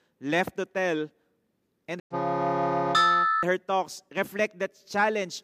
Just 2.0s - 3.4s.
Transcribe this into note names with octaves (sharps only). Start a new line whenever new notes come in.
C#3 F3
F3 D#6 E6 A6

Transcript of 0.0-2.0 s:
Left to Tell, and